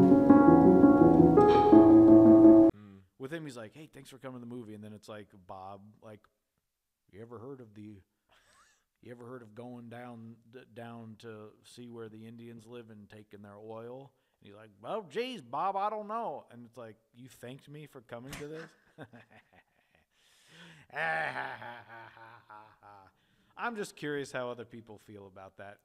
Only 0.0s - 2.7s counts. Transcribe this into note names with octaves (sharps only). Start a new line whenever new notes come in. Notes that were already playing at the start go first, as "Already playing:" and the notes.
Already playing: C#3 F#3 C#4
C#4
C#4
E2
F#3
C#4
E2
E2
G#4
G#4
A2
A2
A2
A2
A2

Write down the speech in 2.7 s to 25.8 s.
Hmm. With him, he's like, Hey, thanks for coming to the movie. And then it's like, Bob, like, you ever heard of the. You ever heard of going down d- down to see where the Indians live and taking their oil? And he's like, "Well, geez, Bob, I don't know." And it's like, "You thanked me for coming to this." I'm just curious how other people feel about that.